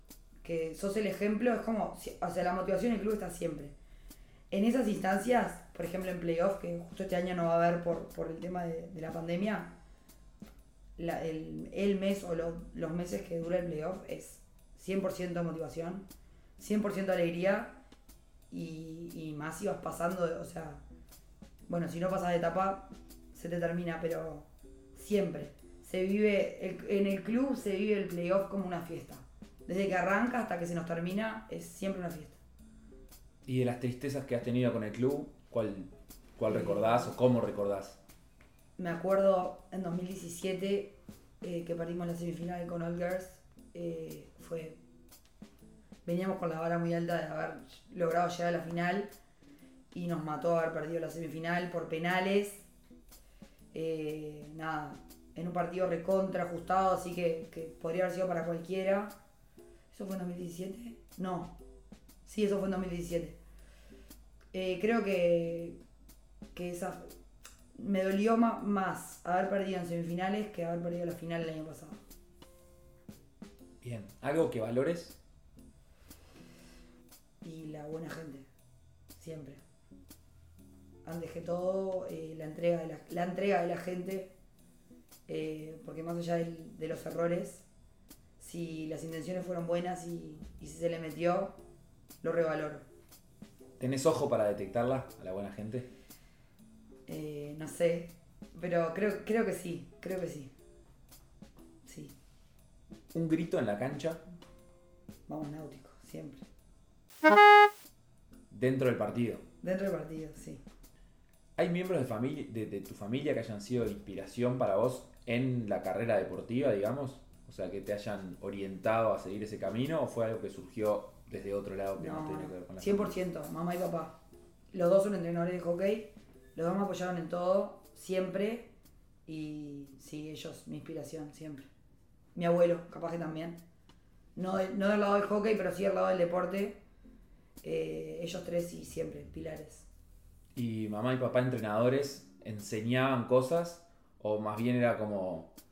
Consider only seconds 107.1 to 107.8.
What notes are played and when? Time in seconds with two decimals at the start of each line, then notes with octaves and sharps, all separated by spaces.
107.24 D#4
107.30 G#3
107.36 G#4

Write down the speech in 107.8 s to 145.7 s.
Dentro del partido. Dentro del partido, sí. ¿Hay miembros de, familia, de, de tu familia que hayan sido inspiración para vos en la carrera deportiva, digamos? O sea, que te hayan orientado a seguir ese camino o fue algo que surgió desde otro lado que no, No, tiene que ver con la 100%, mamá y papá. Los dos son entrenadores de hockey, los dos me apoyaron en todo, siempre. Y sí, ellos, mi inspiración, siempre. Mi abuelo, capaz que también. No, no del lado del hockey, pero sí del lado del deporte. Eh, ellos tres y siempre, pilares. ¿Y mamá y papá entrenadores enseñaban cosas o más bien era como